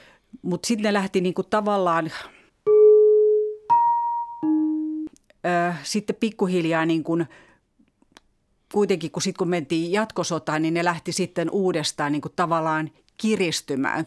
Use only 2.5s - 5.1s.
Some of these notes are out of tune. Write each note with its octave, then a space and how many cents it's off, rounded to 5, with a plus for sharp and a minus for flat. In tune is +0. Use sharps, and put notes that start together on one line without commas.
G#4 +40
A#5 +20
D#4 -5